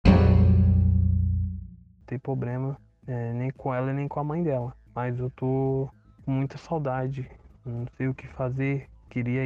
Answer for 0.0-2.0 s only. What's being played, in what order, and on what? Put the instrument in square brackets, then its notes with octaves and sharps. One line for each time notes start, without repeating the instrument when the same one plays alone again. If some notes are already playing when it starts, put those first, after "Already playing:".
[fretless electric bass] A#1 F2 F#3 G3